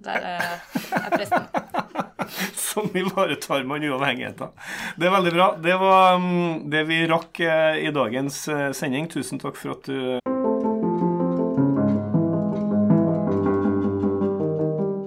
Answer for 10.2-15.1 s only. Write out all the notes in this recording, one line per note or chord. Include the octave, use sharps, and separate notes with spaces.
C4
A3
A3
F3
F3
C4
A3
C#3
G#2
G#2
E3
G#3
G#3
G#2
E3
G#3
G2
G2
G2
G2
G2
G3
D#3
D#3
G3